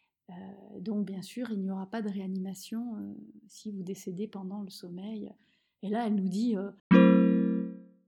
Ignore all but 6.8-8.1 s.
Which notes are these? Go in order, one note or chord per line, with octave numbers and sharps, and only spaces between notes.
F#3 A3 C4 E4 A#4 C5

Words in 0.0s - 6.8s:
euh, donc bien sûr il n'y aura pas de réanimation euh, si vous décédez pendant le sommeil. Et là elle nous dit